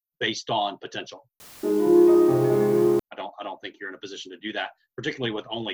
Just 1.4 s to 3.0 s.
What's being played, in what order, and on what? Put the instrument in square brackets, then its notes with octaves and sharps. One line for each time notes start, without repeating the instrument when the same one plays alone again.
[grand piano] G#3 [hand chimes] D#4
[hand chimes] F4
[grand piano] F3
[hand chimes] G4
[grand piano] D#4
[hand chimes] G#4
[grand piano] C3 [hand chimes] G4
[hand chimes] G#4
G4
[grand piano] G#3
[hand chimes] G4
[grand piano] F3